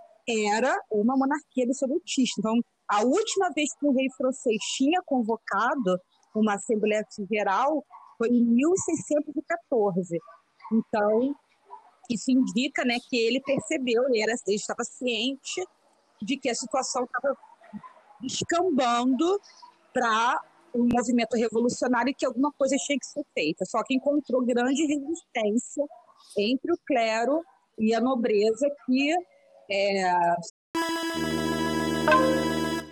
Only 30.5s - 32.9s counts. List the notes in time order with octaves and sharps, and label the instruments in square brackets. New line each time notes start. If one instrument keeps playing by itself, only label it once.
[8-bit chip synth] E4 B5 G#6
[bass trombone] D#2
[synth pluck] D#4 C5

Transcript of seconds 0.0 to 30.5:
era uma monarquia absolutista. Então, a última vez que o rei francês tinha convocado uma Assembleia Geral foi em 1614. Então, isso indica né, que ele percebeu, ele, era, ele estava ciente de que a situação estava escambando para um movimento revolucionário que alguma coisa tinha que ser feita. Só que encontrou grande resistência entre o clero e a nobreza que é,